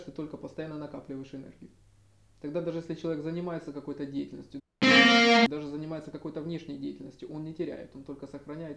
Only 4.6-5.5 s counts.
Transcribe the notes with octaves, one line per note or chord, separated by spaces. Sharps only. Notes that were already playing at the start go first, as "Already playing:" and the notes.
C4
A#3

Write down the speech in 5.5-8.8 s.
даже занимается какой-то внешней деятельностью, он не теряет, он только сохраняет